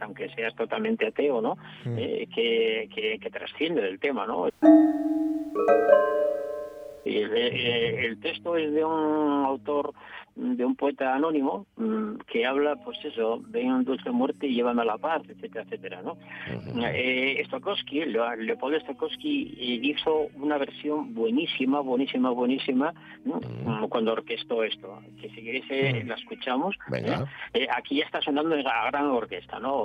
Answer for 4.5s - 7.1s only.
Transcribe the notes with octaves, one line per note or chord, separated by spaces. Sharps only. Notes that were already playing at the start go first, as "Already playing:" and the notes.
D4 D#4 E5 F5
G#4 A#4
A4 A#4 C#5 F5
C#5 D5 C6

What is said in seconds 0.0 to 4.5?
aunque seas totalmente ateo, ¿no? Eh, que, que, que trasciende del tema, ¿no?